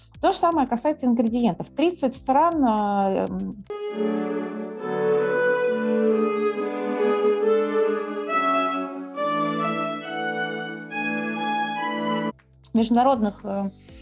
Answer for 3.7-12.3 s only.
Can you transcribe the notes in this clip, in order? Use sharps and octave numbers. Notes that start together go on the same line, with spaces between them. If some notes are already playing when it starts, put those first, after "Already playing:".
Already playing: G#4
F#3 A3 D4
D3 F#3 B3 A4
B4
D3 A3 D4
G#4
G#3 B3 D4
G#4
G#3 D4 A4
G#4
F#3 C#4 E5
E3 A3 D4 D5
E5
E3 A3 D4 F#5
E3 A3 D4 G#5
G#5
E3 A3 D4 B5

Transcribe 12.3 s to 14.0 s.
международных, э,